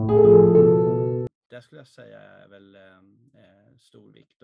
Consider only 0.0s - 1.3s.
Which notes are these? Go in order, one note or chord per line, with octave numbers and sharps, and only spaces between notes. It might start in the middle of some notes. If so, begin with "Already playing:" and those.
Already playing: A2
G#4
A4
F3 G#4
A4
B2 A4
B2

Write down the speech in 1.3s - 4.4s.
det skulle jag säga är väl stor vikt.